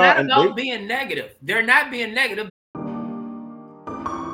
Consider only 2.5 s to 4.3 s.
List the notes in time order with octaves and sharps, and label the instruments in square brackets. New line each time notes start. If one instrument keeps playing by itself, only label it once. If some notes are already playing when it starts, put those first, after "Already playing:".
[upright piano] D#3 G3 A#3 D4 [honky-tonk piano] D6
[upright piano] E3 A3 C4 [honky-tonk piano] D6
[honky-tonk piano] C#6